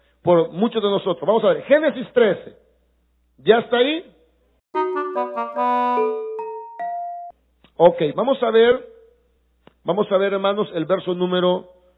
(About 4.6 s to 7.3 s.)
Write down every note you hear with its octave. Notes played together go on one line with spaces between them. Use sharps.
D#4 F#4
D4
B3 D5
A#3
B3 D5
A4
A#5
F5